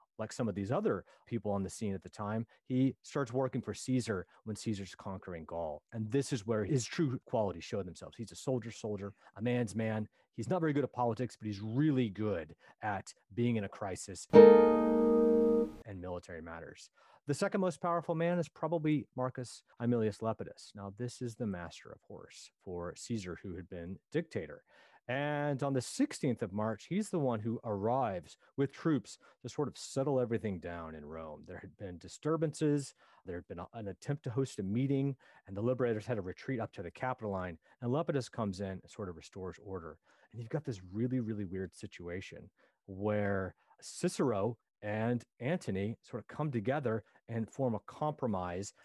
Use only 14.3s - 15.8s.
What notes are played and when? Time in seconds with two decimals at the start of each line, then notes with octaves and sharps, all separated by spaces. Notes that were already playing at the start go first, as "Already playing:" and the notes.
14.33 G#3 A#3 D#4 A4 A#4